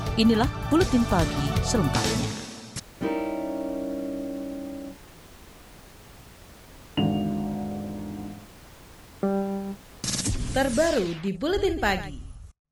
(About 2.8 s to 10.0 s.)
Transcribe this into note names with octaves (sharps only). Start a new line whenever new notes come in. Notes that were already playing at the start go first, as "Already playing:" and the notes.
G3 C#4 D#4 E4 A#4
G#1 E2 G#2 D3 F7
G3